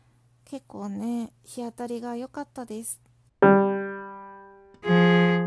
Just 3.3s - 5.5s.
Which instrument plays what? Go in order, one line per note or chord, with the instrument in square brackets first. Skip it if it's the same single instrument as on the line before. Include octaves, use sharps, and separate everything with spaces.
[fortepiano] G3
[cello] F3 G#4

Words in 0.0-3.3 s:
結構ね日当たりが良かったです。